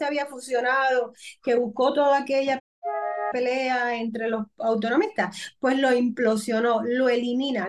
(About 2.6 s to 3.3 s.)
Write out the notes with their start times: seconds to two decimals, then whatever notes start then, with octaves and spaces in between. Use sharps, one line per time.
2.83 G#4 F5
2.92 E5
3.00 D#5 F5
3.15 G#4